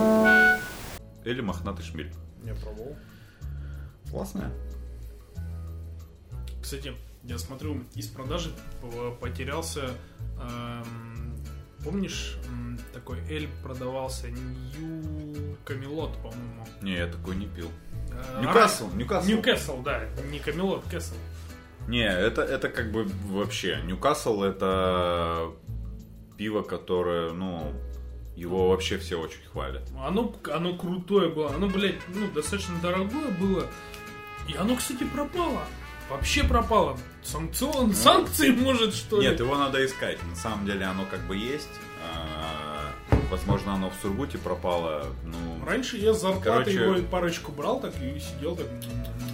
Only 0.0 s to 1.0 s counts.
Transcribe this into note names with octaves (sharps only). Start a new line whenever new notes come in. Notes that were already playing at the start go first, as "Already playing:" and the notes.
Already playing: B1 A2 F#3 A3
F#5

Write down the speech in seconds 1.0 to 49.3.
Или мохнатый шмель. Я пробовал. Классная. Кстати, я смотрю, из продажи потерялся... эм, помнишь, такой Эль продавался Нью Камелот, по-моему. Не, я такой не пил. Э, Ньюкасл, а, Ньюкасл. Ньюкасл, да. Не Камелот, Касл. Не, это, это как бы вообще. Ньюкасл это пиво, которое, ну, его вообще все очень хвалят. Оно, оно крутое было. Оно, блядь, ну, достаточно дорогое было. И оно, кстати, пропало. Вообще пропало. Санкцион, санкции, может, что ли? Нет, его надо искать. На самом деле оно как бы есть. А, Возможно, оно в Сургуте пропало. Ну, Раньше я с зарплаты Короче- его парочку брал, так и сидел так...